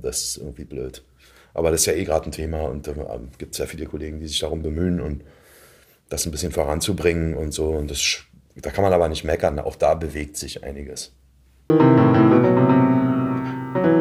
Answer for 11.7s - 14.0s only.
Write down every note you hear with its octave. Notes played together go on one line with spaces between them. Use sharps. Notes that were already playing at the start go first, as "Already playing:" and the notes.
Already playing: D#3 E3
C3
A2
A2
B2
F#3
C3
C3
F#3
E3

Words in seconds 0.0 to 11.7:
Das ist irgendwie blöd. Aber das ist ja eh gerade ein Thema und da ähm, gibt es ja viele Kollegen, die sich darum bemühen und das ein bisschen voranzubringen und so. Und das, da kann man aber nicht meckern. Auch da bewegt sich einiges.